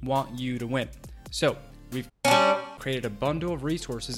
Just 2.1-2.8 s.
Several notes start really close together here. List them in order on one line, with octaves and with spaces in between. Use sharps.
C#4 D4 G3